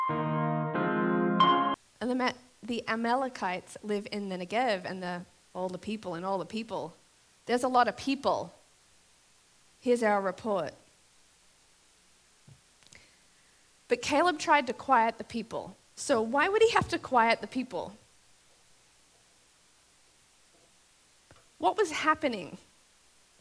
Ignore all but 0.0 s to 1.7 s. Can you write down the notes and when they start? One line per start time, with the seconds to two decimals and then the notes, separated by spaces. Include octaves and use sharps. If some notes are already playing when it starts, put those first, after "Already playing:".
Already playing: C6
0.09 D#3 A#3 D#4
0.75 F3 G#3 C4 F4
1.40 G#3 C#4 F4 C6